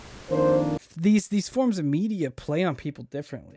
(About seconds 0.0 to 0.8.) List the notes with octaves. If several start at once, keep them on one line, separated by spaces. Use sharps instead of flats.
F2 D#3 A#3 D4 C5